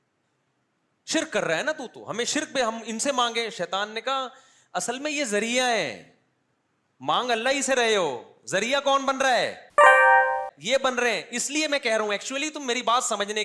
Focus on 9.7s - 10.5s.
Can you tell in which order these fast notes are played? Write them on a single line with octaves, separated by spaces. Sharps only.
D5 A#5 C5 G5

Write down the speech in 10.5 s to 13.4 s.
یہ بن رہے ہیں اس لیے میں کہہ رہا ہوں ایکچولی تم میری بات سمجھنے